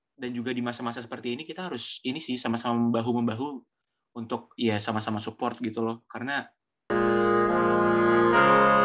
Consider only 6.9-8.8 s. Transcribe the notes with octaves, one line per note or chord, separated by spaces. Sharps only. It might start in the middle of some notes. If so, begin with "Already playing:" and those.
Already playing: A#2 G#3
A#2 F3 G#3
C#3 F3 G#3 A#4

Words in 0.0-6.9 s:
dan juga di masa-masa seperti ini kita harus ini sih sama-sama membahu membahu untuk ya sama-sama support gitu loh. Karena